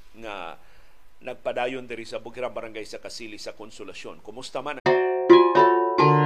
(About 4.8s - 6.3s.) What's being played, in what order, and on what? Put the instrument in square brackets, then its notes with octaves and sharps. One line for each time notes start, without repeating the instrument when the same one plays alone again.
[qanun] F#4 C5 D5 [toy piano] E5 A#5
[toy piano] F4 F#4 [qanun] D5 G#5
[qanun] F#4 A4 A5 [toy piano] C#5 E5 B5
[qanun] D3 A#4 D6 [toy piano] F#4 A5